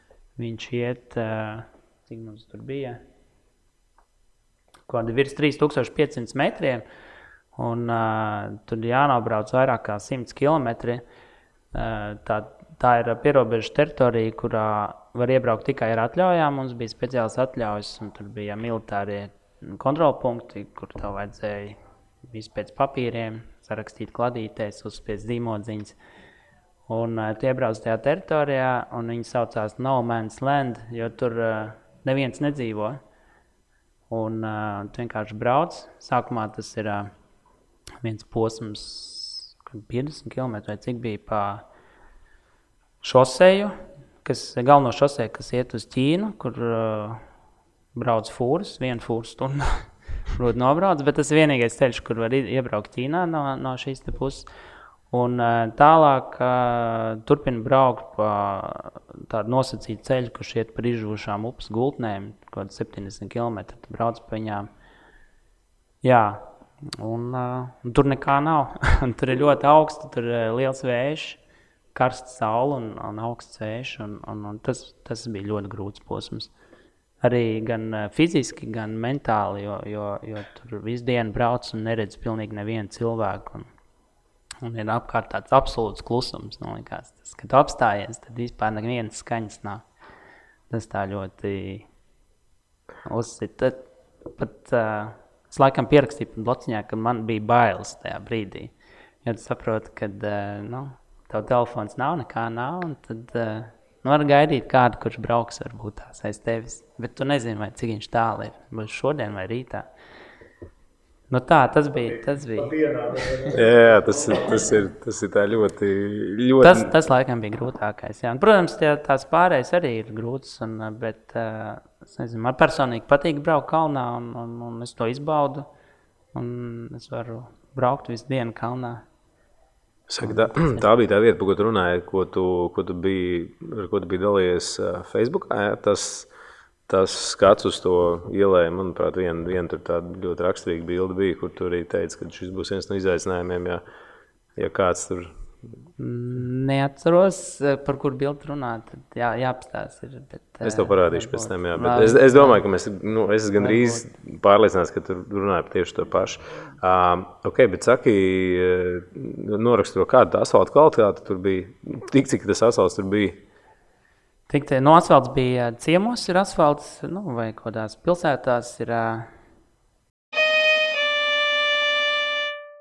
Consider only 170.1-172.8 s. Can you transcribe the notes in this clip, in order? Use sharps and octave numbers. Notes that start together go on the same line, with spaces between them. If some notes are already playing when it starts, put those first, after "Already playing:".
D#5 D#6
D5